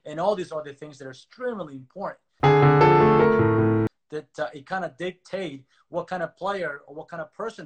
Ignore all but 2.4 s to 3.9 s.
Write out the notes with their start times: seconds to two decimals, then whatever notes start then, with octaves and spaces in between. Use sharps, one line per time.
2.43 D3 G#4
2.62 D3
2.81 F3 A4
3.00 A3
3.19 A3 A#4
3.39 A2
3.58 A2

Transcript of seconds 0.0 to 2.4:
and all these other things that are extremely important.